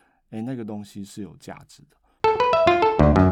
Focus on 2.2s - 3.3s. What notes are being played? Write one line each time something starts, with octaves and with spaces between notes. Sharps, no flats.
A4
B4
E5
F4
A4
D2
F#2